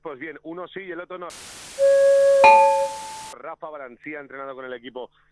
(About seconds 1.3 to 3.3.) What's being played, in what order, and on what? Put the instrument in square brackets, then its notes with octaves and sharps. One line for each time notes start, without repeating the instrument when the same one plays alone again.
[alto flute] C#5
[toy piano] A5